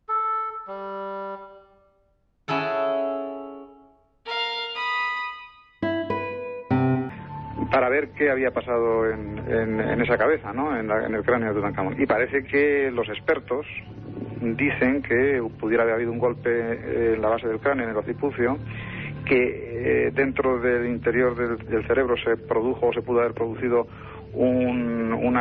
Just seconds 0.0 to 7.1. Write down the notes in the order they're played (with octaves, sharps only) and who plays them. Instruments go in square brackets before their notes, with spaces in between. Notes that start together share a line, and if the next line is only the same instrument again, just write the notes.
[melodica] A4
G3
[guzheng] C#4 E4 G#4 A4 F#5
[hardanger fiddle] A#4 F5
B5 D#6
[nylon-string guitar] E4
B4
C3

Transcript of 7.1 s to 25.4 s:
para ver qué había pasado en, en, esa cabeza, ¿no? en, en el cráneo de Tutankamón. Y parece que los expertos, dicen que pudiera haber habido un golpe en la base del cráneo, en el occipucio, que eh, dentro del interior del, cerebro se produjo o se pudo haber producido una